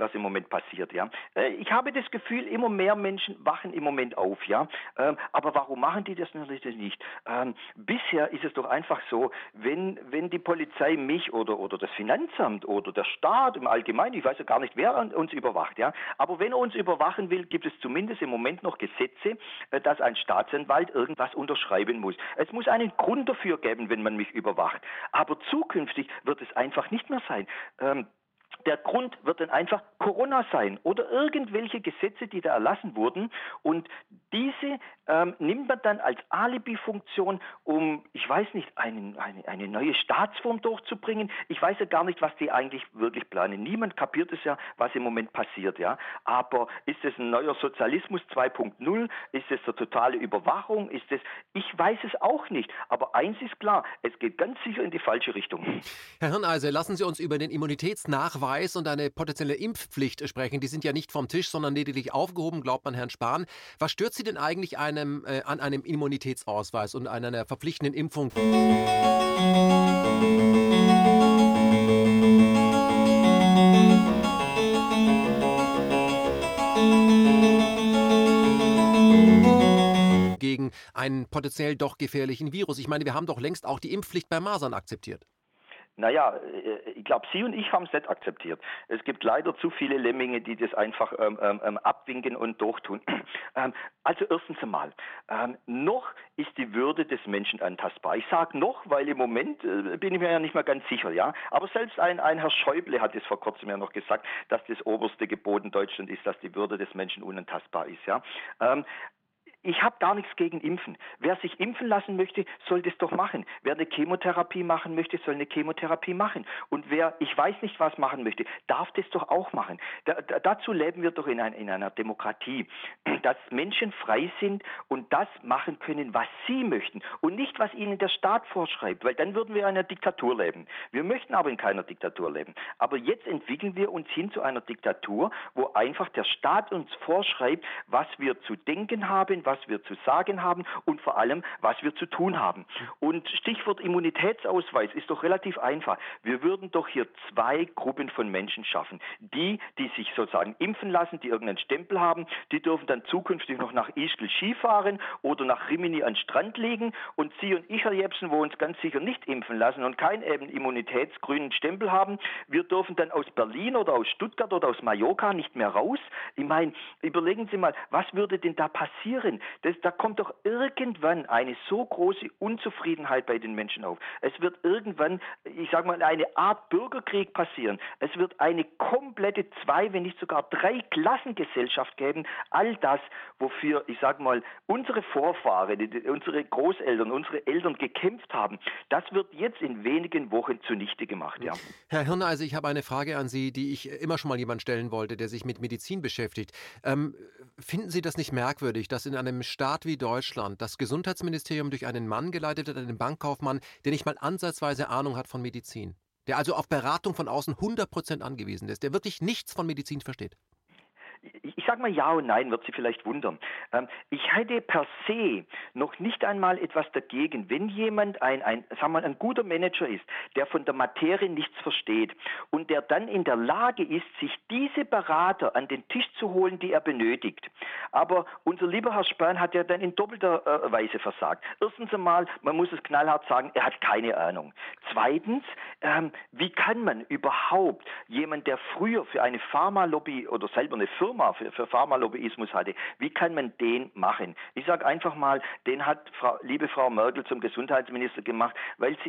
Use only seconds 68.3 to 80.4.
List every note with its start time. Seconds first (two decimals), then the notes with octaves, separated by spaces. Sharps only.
68.36 A2
68.52 F#4
68.70 A2
68.87 F#4
69.03 C#4
69.20 F#4
69.36 F#3
69.54 F#3
69.69 C#4
69.86 C#4
70.04 A2
70.21 A2
70.38 A2
70.53 A2
70.71 F#3
70.88 F#4
71.05 A2
71.21 C#4
71.38 C#4
71.55 A2
71.71 A2
71.88 A2
72.05 A2
72.22 A2
72.38 A2
72.55 C#4
72.72 C#4
72.89 A2
73.06 C#4
73.23 F#3
73.40 F#3
73.56 F#3
73.73 A3
73.89 C#4
74.06 C#2
74.23 C#4
74.39 C#3
74.56 A3
74.74 C#4
74.91 A3
75.07 C#3
75.24 C#2
75.41 C#3
75.58 C#4
75.74 C#2
75.91 C#3
76.08 C#4
76.25 C#2
76.42 E4
76.58 C#4
76.75 A3
76.91 E4
77.08 A3
77.25 C#3
77.42 A3
77.59 A3
77.76 A3
77.93 C#4
78.10 A3
78.26 C#4
78.43 C#3
78.60 A3
78.76 E4
78.94 A3
79.10 F#2
79.27 F#2
79.43 B3
79.60 F#3
79.77 F#3
79.94 F#3
80.10 F#2